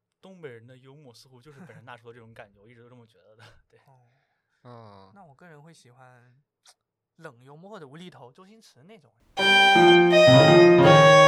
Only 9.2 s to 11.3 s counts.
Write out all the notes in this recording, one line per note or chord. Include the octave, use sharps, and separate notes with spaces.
G3 G5
F3
D#5
C3
C#3
D#3
F3
C#3
D#3 C#5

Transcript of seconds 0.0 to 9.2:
东北人的幽默，似乎就是本山大叔的这种感觉，我一直都这么觉得的。对，哦。啊，那我个人会喜欢冷幽默或者无厘头，周星驰那种。